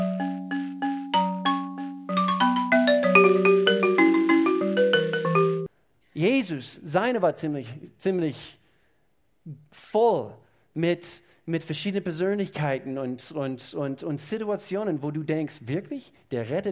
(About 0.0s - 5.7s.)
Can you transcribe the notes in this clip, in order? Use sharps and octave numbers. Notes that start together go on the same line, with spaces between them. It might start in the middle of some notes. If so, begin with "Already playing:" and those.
Already playing: F#3 E5
C#4
C#4
C#4
F#3 A#5
C#4 C#6
C#4
F#3
D6
C#6
B3 B5
B5
B3 E5
D5
F#3 C#5
G4
F#4
F#3
G4
G3 A#4
F#4
C#4 E4
E4
C#4 E4
F#4
G3
B4
E3 A#4
A#4
E3
G4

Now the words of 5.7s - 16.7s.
Jesus, seine war ziemlich, ziemlich voll mit, mit verschiedenen Persönlichkeiten und, und, und, und Situationen, wo du denkst, wirklich, der Retter